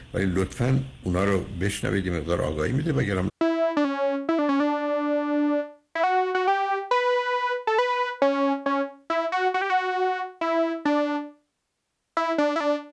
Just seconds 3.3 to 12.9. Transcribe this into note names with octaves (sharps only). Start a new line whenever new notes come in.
E4
D4
C#4
E4
D4
C#4
D4
E4
F#4
F#4
G4
B4
A4
B4
C#4
C#4
E4
F#4
F#4
G4
F#4
E4
D4
E4
D4
E4
D4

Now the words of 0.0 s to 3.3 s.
ولی لطفا اونا رو بشنوید یه مقدار آگاهی میده و اگرم